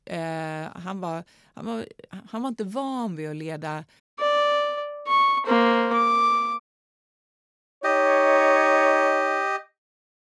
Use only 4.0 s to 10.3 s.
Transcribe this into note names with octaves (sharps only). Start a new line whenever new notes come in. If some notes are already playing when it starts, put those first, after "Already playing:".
D5
C#6
A#3 C5
D6
D#4 G4 C#5 D#5